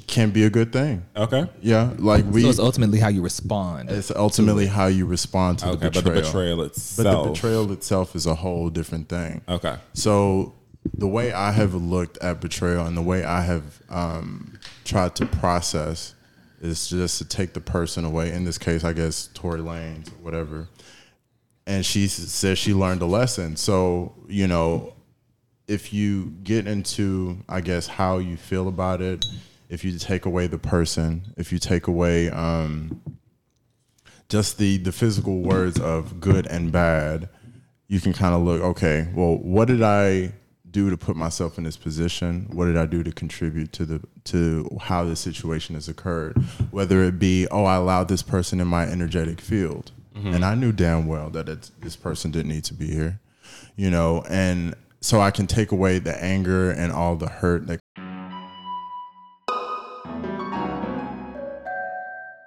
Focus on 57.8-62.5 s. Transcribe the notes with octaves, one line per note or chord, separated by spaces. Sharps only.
F#2
B5
B4 D#6
E2 A3
G3
C#6
C#2 F#3 D#4 F#4 G#5 A#5
C2 B3 C4
G#5
C#5 D5
E5 F#5 G6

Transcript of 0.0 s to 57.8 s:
can be a good thing. okay. Yeah, like we. So it's ultimately how you respond. it's ultimately how you respond to Okay, the but the betrayal. betrayal But the betrayal itself is a whole different thing. Okay. So the way I have looked at betrayal and the way I have um, tried to process is just to take the person away. In this case, I guess Tory Lanez, whatever. And she says she learned a lesson. So you know, if you get into, I guess, how you feel about it, if you take away the person, if you take away um, just the the physical words of good and bad, you can kind of look, okay, well, what did I do to put myself in this position? What did I do to contribute to the to how this situation has occurred? Whether it be, oh, I allowed this person in my energetic field, and I knew damn well that it's, this person didn't need to be here, you know, and so I can take away the anger and all the hurt that